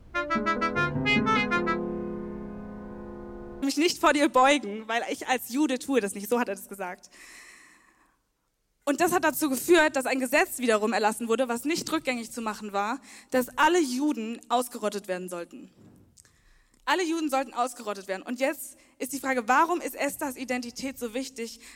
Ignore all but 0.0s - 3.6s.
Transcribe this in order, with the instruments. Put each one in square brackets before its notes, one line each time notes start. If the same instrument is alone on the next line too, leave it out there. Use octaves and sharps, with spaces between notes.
[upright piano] D4 [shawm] F4
[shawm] E4
[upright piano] G#3
[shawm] E4
[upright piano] B3
[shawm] E4
[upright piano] D2 [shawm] F4
[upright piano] C3
[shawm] G#4
[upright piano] G#3
[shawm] A4
[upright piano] B3 [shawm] G#4
[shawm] F4
[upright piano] F3
[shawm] E4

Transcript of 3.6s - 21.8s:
mich nicht vor dir beugen, weil ich als Jude tue das nicht. So hat er das gesagt. Und das hat dazu geführt, dass ein Gesetz wiederum erlassen wurde, was nicht rückgängig zu machen war, dass alle Juden ausgerottet werden sollten. Alle Juden sollten ausgerottet werden. Und jetzt ist die Frage, warum ist Esthers Identität so wichtig?